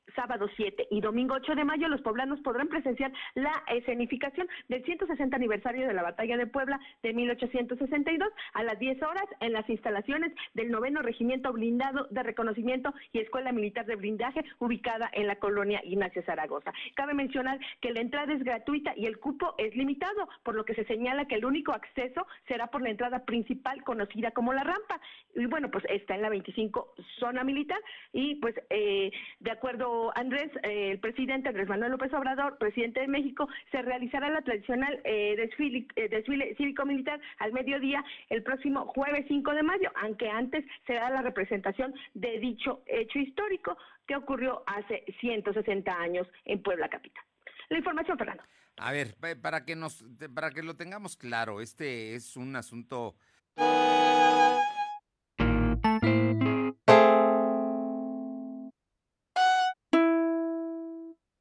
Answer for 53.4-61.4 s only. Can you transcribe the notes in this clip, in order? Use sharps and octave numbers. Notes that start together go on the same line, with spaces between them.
D#3 B3 G#5
A1 A#2 D#3 A#3
A3 A5
A2 A#3 E4 C5
C4 G#4
A3 C4 G#4 F5
F#5
E4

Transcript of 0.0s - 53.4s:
sábado 7 y domingo 8 de mayo, los poblanos podrán presenciar la escenificación del 160 aniversario de la Batalla de Puebla de 1862 a las 10 horas en las instalaciones del noveno Regimiento Blindado de Reconocimiento y Escuela Militar de Blindaje ubicada en la colonia Ignacio Zaragoza. Cabe mencionar que la entrada es gratuita y el cupo es limitado, por lo que se señala que el único acceso será por la entrada principal conocida como la rampa. Y bueno, pues está en la 25 zona militar y pues eh, de acuerdo Andrés, eh, el presidente Andrés Manuel López Obrador, presidente de México, se realizará la tradicional eh, desfile, eh, desfile cívico-militar al mediodía el próximo jueves 5 de mayo, aunque antes será la representación de dicho hecho histórico que ocurrió hace 160 años en Puebla Capital. La información, Fernando. A ver, para que nos, para que lo tengamos claro, este es un asunto